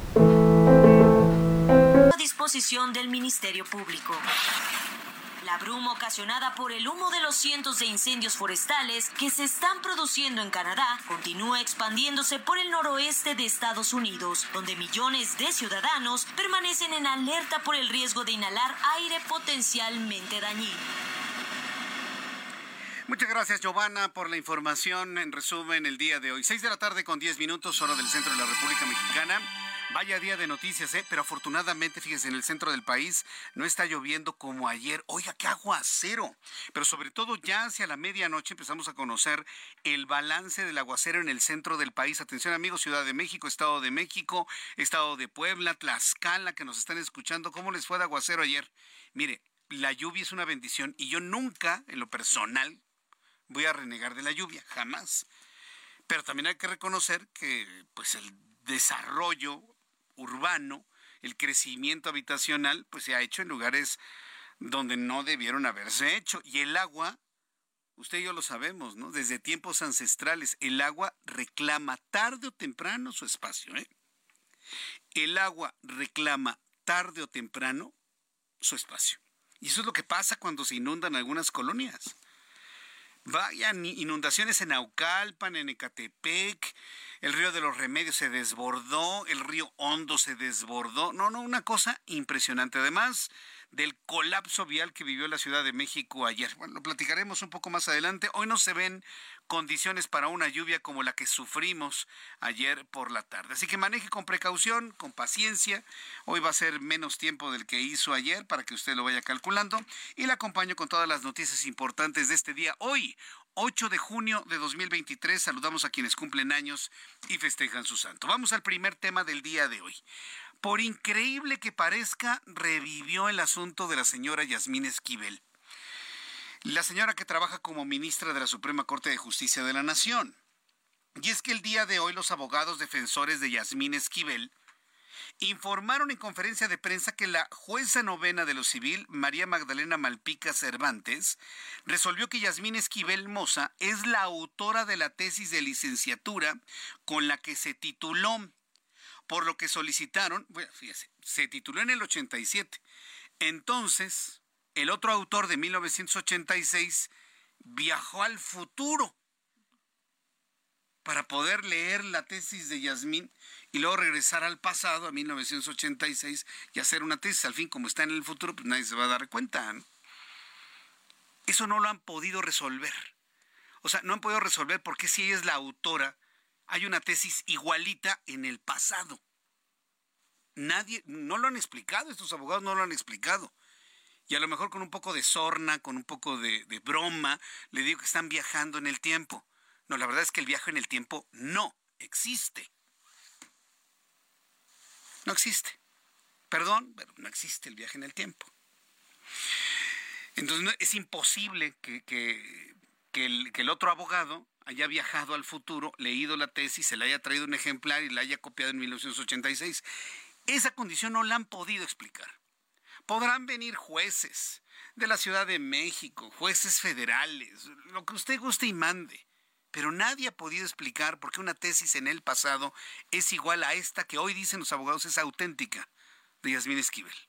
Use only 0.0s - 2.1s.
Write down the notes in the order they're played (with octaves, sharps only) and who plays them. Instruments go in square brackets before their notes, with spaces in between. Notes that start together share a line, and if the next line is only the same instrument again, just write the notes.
[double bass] E3 [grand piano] A3
[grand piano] C4
A3
A3
[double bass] E3
[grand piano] C4
C#4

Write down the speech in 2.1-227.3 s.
a disposición del Ministerio Público. La bruma ocasionada por el humo de los cientos de incendios forestales que se están produciendo en Canadá continúa expandiéndose por el noroeste de Estados Unidos, donde millones de ciudadanos permanecen en alerta por el riesgo de inhalar aire potencialmente dañino. Muchas gracias, Giovanna, por la información. En resumen, el día de hoy, 6 de la tarde con 10 minutos, hora del centro de la República Mexicana. Vaya día de noticias, ¿eh? pero afortunadamente, fíjense, en el centro del país no está lloviendo como ayer. Oiga, qué aguacero. Pero sobre todo ya hacia la medianoche empezamos a conocer el balance del aguacero en el centro del país. Atención amigos, Ciudad de México, Estado de México, Estado de Puebla, Tlaxcala, que nos están escuchando. ¿Cómo les fue de aguacero ayer? Mire, la lluvia es una bendición y yo nunca, en lo personal, voy a renegar de la lluvia, jamás. Pero también hay que reconocer que pues el desarrollo urbano, el crecimiento habitacional, pues se ha hecho en lugares donde no debieron haberse hecho. Y el agua, usted y yo lo sabemos, ¿no? Desde tiempos ancestrales, el agua reclama tarde o temprano su espacio. ¿eh? El agua reclama tarde o temprano su espacio. Y eso es lo que pasa cuando se inundan algunas colonias. Vayan inundaciones en Naucalpan, en Ecatepec, el río de los Remedios se desbordó, el río Hondo se desbordó. No, no, una cosa impresionante. Además, del colapso vial que vivió la Ciudad de México ayer. Bueno, lo platicaremos un poco más adelante. Hoy no se ven condiciones para una lluvia como la que sufrimos ayer por la tarde. Así que maneje con precaución, con paciencia. Hoy va a ser menos tiempo del que hizo ayer para que usted lo vaya calculando. Y le acompaño con todas las noticias importantes de este día. Hoy, 8 de junio de 2023. Saludamos a quienes cumplen años y festejan su santo. Vamos al primer tema del día de hoy. Por increíble que parezca, revivió el asunto de la señora Yasmín Esquivel. La señora que trabaja como ministra de la Suprema Corte de Justicia de la Nación. Y es que el día de hoy los abogados defensores de Yasmín Esquivel informaron en conferencia de prensa que la jueza novena de lo civil, María Magdalena Malpica Cervantes, resolvió que Yasmín Esquivel Moza es la autora de la tesis de licenciatura con la que se tituló por lo que solicitaron, bueno, fíjese, se tituló en el 87. Entonces, el otro autor de 1986 viajó al futuro para poder leer la tesis de Yasmín y luego regresar al pasado, a 1986, y hacer una tesis. Al fin, como está en el futuro, pues nadie se va a dar cuenta. Eso no lo han podido resolver. O sea, no han podido resolver por qué si ella es la autora hay una tesis igualita en el pasado. Nadie, no lo han explicado, estos abogados no lo han explicado. Y a lo mejor con un poco de sorna, con un poco de, de broma, le digo que están viajando en el tiempo. No, la verdad es que el viaje en el tiempo no existe. No existe. Perdón, pero no existe el viaje en el tiempo. Entonces es imposible que, que, el, el otro abogado haya viajado al futuro, leído la tesis, se le haya traído un ejemplar y la haya copiado en 1986. Esa condición no la han podido explicar. Podrán venir jueces de la Ciudad de México, jueces federales, lo que usted guste y mande, pero nadie ha podido explicar por qué una tesis en el pasado es igual a esta que hoy dicen los abogados es auténtica de Yasmín Esquivel.